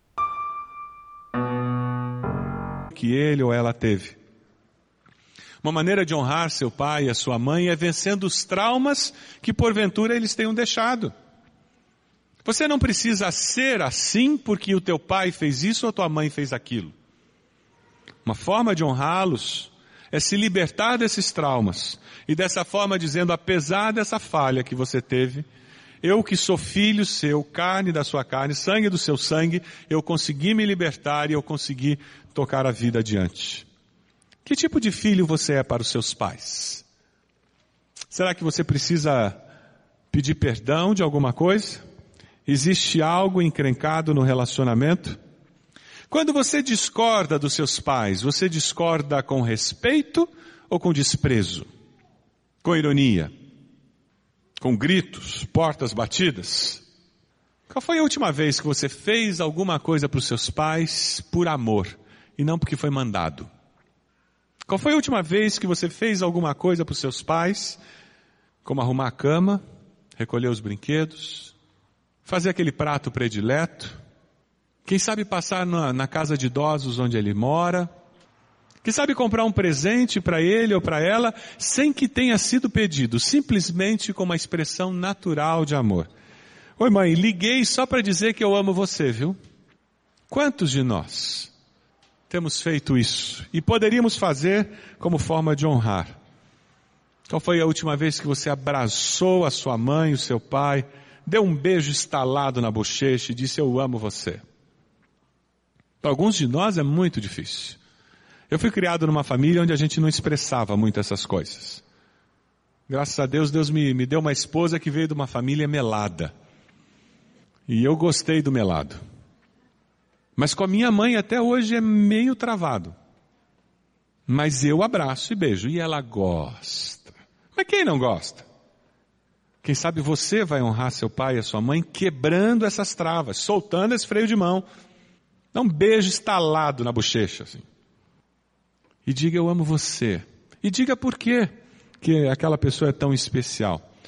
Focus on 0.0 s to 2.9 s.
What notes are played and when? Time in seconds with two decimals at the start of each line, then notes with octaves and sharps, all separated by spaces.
0.18 D6
1.34 B2
2.23 F#1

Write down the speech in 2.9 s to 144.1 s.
que ele ou ela teve? Uma maneira de honrar seu pai e a sua mãe é vencendo os traumas que porventura eles tenham deixado. Você não precisa ser assim porque o teu pai fez isso ou a tua mãe fez aquilo. Uma forma de honrá-los é se libertar desses traumas e dessa forma dizendo, apesar dessa falha que você teve, eu que sou filho seu, carne da sua carne, sangue do seu sangue, eu consegui me libertar e eu consegui tocar a vida adiante. Que tipo de filho você é para os seus pais? Será que você precisa pedir perdão de alguma coisa? Existe algo encrencado no relacionamento? Quando você discorda dos seus pais, você discorda com respeito ou com desprezo? Com ironia? Com gritos, portas batidas? Qual foi a última vez que você fez alguma coisa para os seus pais por amor e não porque foi mandado? Qual foi a última vez que você fez alguma coisa para os seus pais, como arrumar a cama, recolher os brinquedos, fazer aquele prato predileto, quem sabe passar na, na casa de idosos onde ele mora, quem sabe comprar um presente para ele ou para ela sem que tenha sido pedido, simplesmente com uma expressão natural de amor. Oi mãe, liguei só para dizer que eu amo você, viu? Quantos de nós temos feito isso e poderíamos fazer como forma de honrar? Qual foi a última vez que você abraçou a sua mãe, o seu pai, deu um beijo estalado na bochecha e disse eu amo você. Para alguns de nós é muito difícil. Eu fui criado numa família onde a gente não expressava muito essas coisas. Graças a Deus, Deus me, me deu uma esposa que veio de uma família melada. E eu gostei do melado. Mas com a minha mãe até hoje é meio travado. Mas eu abraço e beijo. E ela gosta. Mas quem não gosta? Quem sabe você vai honrar seu pai e a sua mãe quebrando essas travas, soltando esse freio de mão. Dá um beijo estalado na bochecha, assim. E diga eu amo você. E diga por quê que aquela pessoa é tão especial.